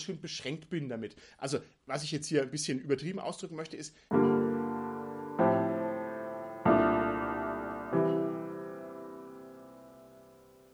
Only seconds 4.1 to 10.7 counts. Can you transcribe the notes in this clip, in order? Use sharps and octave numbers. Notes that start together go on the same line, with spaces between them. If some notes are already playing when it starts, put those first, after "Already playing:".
G2 D3 G3 A#3 F4
A2 F3 A3 C4 G4
C2 A#2 A3 D4 F4
C3 E3 G3